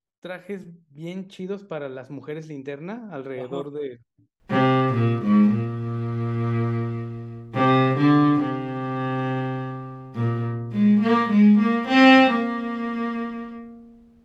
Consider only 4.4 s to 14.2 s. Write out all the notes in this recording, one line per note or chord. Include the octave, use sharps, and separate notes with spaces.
C3
A#2
G#2
A#2
C3
D3
C3
A#2
G#3
A#3
G#3
A#3
C4
A#3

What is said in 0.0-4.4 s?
trajes bien chidos para las mujeres linterna alrededor de,